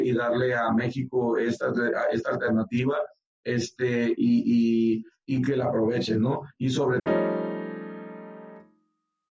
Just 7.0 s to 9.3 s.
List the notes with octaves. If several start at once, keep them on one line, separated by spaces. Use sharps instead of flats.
F3 G3 A3 C#4 D#4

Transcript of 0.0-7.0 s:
y darle a México esta, esta alternativa este, y, y, y, que la aprovechen, ¿no? Y sobre